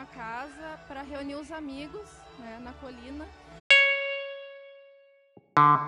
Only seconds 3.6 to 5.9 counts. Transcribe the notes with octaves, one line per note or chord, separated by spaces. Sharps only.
C#5
D3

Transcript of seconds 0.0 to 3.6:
casa para reunir os amigos né, na colina